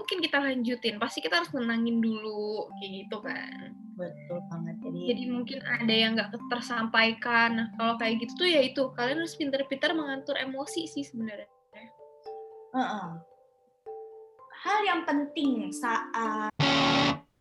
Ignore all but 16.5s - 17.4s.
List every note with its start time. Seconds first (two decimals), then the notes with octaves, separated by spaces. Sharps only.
16.60 D#2 C#4